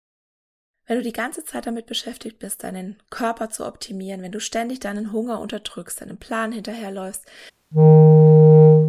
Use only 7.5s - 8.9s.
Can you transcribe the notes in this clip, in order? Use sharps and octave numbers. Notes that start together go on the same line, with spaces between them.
D#3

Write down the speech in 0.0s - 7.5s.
Wenn du die ganze Zeit damit beschäftigt bist, deinen Körper zu optimieren, wenn du ständig deinen Hunger unterdrückst, deinem Plan hinterherläufst,